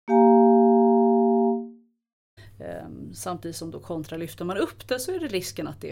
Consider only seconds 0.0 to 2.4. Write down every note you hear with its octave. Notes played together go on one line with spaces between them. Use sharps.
A#3 G4 F5 G#5 A#5